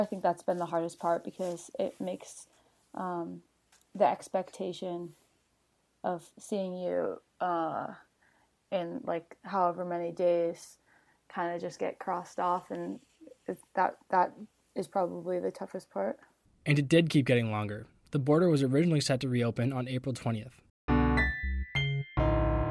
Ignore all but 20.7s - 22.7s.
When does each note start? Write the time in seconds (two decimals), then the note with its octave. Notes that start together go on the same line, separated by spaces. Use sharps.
20.88 C2 B2 D3
21.17 A6 B6
21.43 C2
21.75 C#3 C7 G7
22.17 D1 A#1 D#4